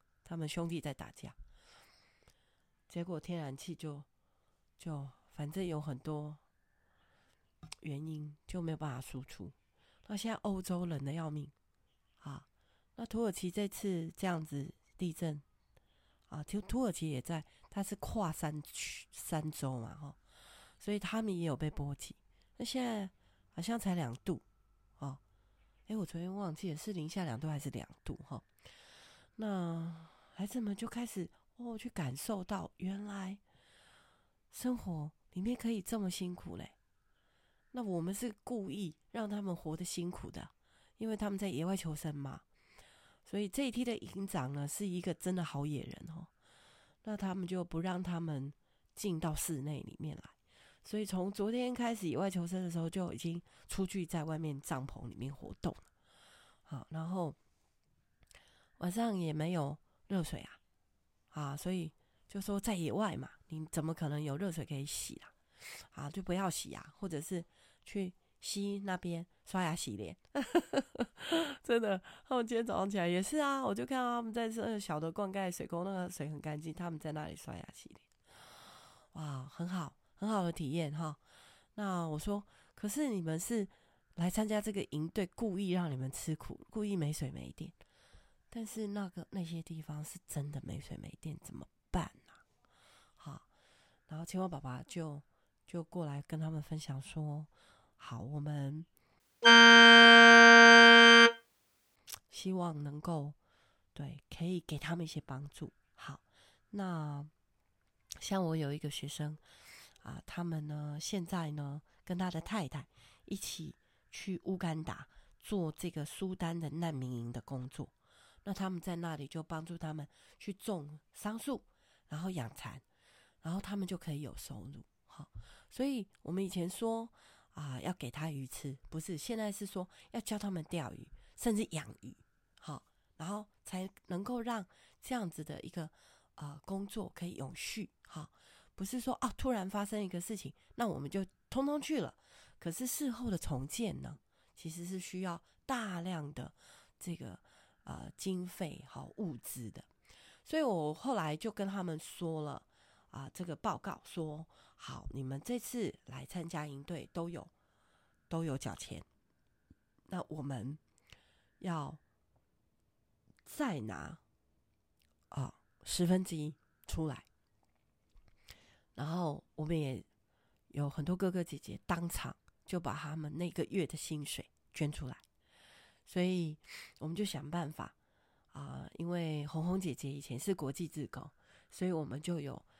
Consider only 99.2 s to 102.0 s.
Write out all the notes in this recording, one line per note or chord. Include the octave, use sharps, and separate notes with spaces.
A#3 G6